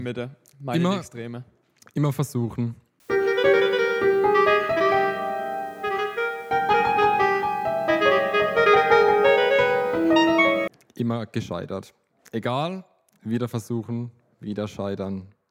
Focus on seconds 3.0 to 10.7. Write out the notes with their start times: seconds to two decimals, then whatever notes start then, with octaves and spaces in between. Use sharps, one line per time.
3.10 G4 A#4
3.27 A#4
3.37 B4
3.44 G4 C#5
3.54 A#4
3.62 B4
3.72 B4
3.78 A#4
4.01 G4
4.24 G#4
4.34 G4
4.46 G#4 D#5
4.69 E5
4.76 E4
4.80 G4
4.92 G5
5.83 G#4
5.90 G4
5.98 G#4
6.17 A#4
6.51 A#4 G5
6.69 G#4 G#5
6.74 A#4
6.85 G#5
6.98 G#4
7.02 G#5
7.19 G4 G5
7.43 G#5
7.65 E5
7.88 E4 D#5
8.01 G#4 C#5
8.11 G4
8.33 G#4
8.40 D#5
8.56 A#4 D#5
8.66 G#4
8.73 A#4 G5
8.90 G#4 A#4
9.08 G#4
9.24 A#4 C#5
9.37 B4
9.50 C#5
9.59 B4
9.93 E4
10.10 D#5
10.16 A#5
10.27 E5
10.38 C#6
10.45 C#5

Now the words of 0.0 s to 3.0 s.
Mitte. Meine Immer- Extreme. Immer versuchen,